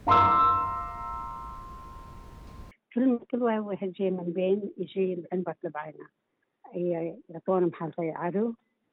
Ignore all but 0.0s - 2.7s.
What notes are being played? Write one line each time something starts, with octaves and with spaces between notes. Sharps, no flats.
F5 A#5 C6 D6 E6